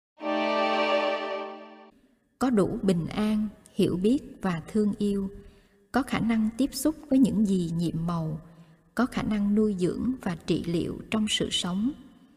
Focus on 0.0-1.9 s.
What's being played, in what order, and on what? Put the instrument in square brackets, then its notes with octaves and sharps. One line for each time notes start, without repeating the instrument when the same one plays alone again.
[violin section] A3 D#4 G4 D5